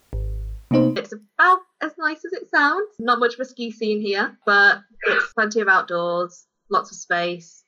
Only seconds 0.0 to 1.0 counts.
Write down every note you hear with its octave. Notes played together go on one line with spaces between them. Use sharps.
G#1
C3 A#3 B3 D#4 C5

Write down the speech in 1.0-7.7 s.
it's about as nice as it sounds. Not much of a ski scene here, but it's plenty of outdoors, lots of space,